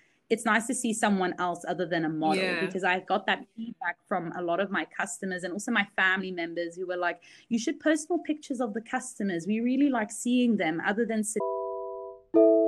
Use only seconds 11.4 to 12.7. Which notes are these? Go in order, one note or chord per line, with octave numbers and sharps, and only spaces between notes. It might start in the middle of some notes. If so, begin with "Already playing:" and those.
Already playing: G4 B4 E5 B5
E4 A4 E5